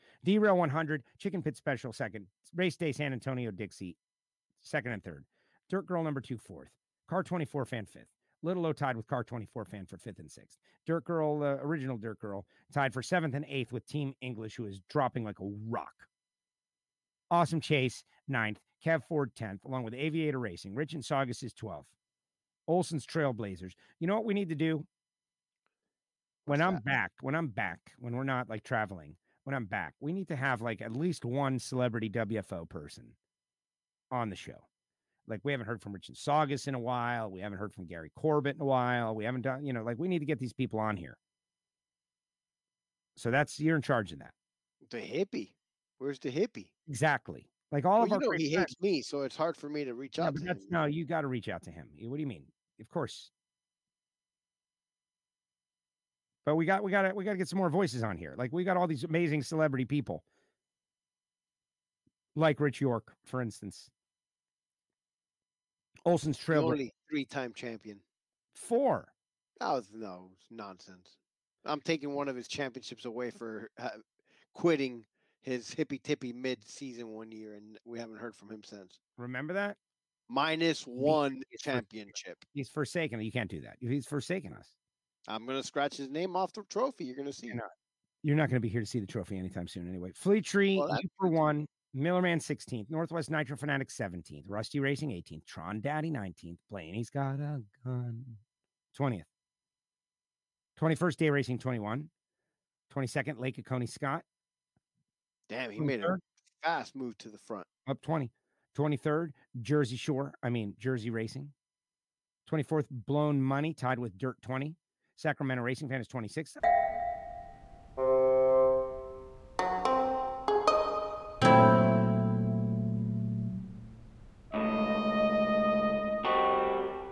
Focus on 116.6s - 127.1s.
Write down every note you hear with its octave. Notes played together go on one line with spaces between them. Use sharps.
E5 F5 G5
C3
F#3
C4
G#4
D#5
A#2 F#3 A3 C4 E4
C#2 A2 D#5
G3 C4 F#4